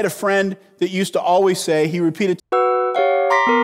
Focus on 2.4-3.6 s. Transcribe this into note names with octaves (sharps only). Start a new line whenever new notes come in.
F#4 B4 F#5 E6
G4 C#5 F5 F#5
A#5 C6 D6 A#6 B6
B3 A#4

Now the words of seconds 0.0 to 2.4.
a friend that used to always say, he repeated